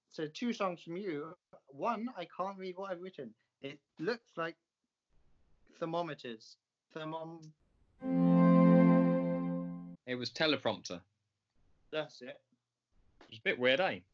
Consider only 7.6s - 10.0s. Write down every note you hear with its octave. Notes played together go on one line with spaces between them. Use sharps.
F3 A3 C4 C5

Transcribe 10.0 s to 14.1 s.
It was teleprompter. That's it. It was a bit weird, eh?